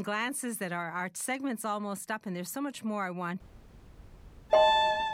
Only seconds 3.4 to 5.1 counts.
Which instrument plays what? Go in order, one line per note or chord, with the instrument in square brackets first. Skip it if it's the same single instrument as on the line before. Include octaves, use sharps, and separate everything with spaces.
[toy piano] D#5 G5 C6 [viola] A5